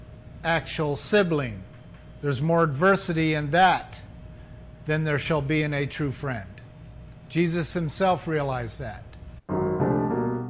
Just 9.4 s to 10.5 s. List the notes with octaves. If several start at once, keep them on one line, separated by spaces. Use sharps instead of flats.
G#1 F#2 D#3 F#3
C#2 C3 F3 A3 D4
B2 G3 A#3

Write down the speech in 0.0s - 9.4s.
actual sibling. There's more adversity in that than there shall be in a true friend. Jesus himself realized that.